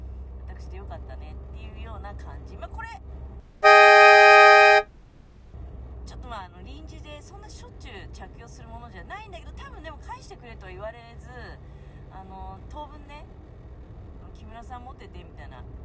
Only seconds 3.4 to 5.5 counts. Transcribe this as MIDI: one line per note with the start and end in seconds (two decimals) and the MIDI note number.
3.64 4.78 68
3.64 4.78 75
3.64 4.78 79
3.64 4.78 87